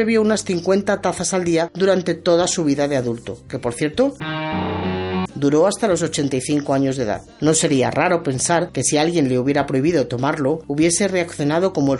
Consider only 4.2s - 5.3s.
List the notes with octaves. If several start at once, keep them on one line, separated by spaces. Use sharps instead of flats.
D#3
F#2
F#3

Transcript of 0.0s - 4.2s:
bebió unas 50 tazas al día durante toda su vida de adulto, que por cierto